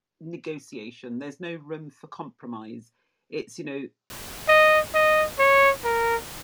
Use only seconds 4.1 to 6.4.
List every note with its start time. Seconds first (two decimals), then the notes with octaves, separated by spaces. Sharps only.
4.48 D#5
4.94 D#5
5.39 C#5
5.84 A#4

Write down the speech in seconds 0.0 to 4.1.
negotiation, there's no room for compromise. It's, you know,